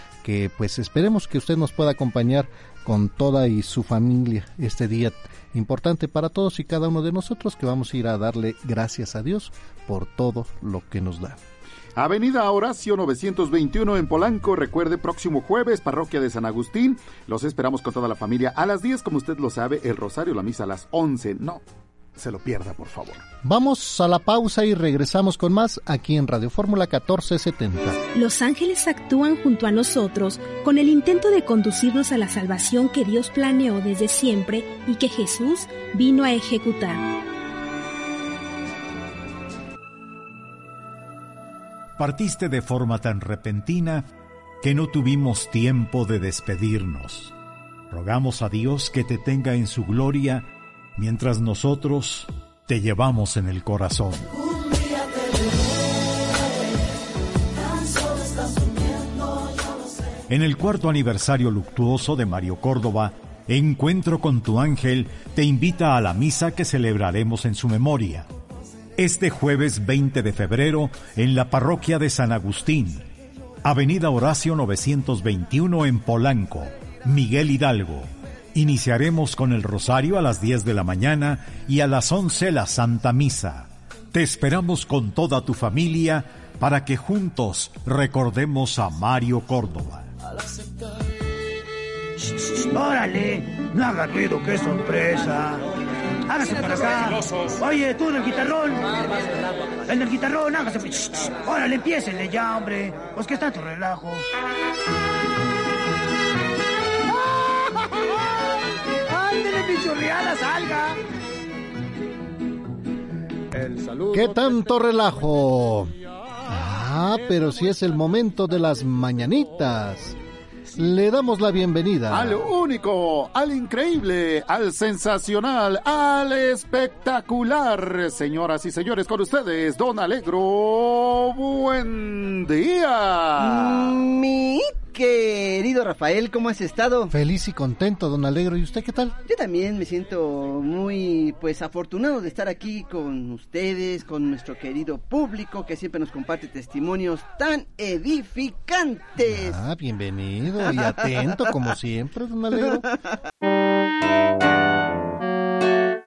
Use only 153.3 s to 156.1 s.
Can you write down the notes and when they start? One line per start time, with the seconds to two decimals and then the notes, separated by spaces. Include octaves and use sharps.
153.43 G3 D#4
154.02 G2 E4
154.41 E2 G#3 D4 F#5
154.87 F2
155.20 F#3 A#3
155.61 A3 F#4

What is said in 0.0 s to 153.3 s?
que pues esperemos que usted nos pueda acompañar con toda y su familia este día importante para todos y cada uno de nosotros que vamos a ir a darle gracias a Dios por todo lo que nos da. Avenida Horacio 921 en Polanco. Recuerde, próximo jueves, parroquia de San Agustín. Los esperamos con toda la familia a las 10, como usted lo sabe, el rosario, la misa a las 11. No, se lo pierda, por favor. Vamos a la pausa y regresamos con más aquí en Radio Fórmula 1470. Los ángeles actúan junto a nosotros con el intento de conducirnos a la salvación que Dios planeó desde siempre y que Jesús vino a ejecutar. Partiste de forma tan repentina que no tuvimos tiempo de despedirnos. Rogamos a Dios que te tenga en su gloria mientras nosotros te llevamos en el corazón. En el cuarto aniversario luctuoso de Mario Córdoba, Encuentro con tu ángel te invita a la misa que celebraremos en su memoria. Este jueves 20 de febrero en la parroquia de San Agustín, Avenida Horacio 921 en Polanco, Miguel Hidalgo. Iniciaremos con el rosario a las 10 de la mañana y a las 11 la Santa Misa. Te esperamos con toda tu familia para que juntos recordemos a Mario Córdoba. ¡Órale! No haga ruido, qué sorpresa. Hágase para acá. Oye, tú del guitarrón. El del guitarrón, hágase. Órale, empiécenle ya, hombre. Pues que está tu relajo. Salga. ¿Qué tanto relajo? Ah, pero si es el momento de las mañanitas. Le damos la bienvenida al único, al increíble, al sensacional, al espectacular. Señoras y señores, con ustedes, Don Alegro. Buen día. Mi querido Rafael, ¿cómo has estado? Feliz y contento, don Alegro. ¿Y usted qué tal? Yo también me siento muy, pues, afortunado de estar aquí con ustedes, con nuestro querido público que siempre nos comparte testimonios tan edificantes. Ah, bienvenido y atento, como siempre, don Alegro.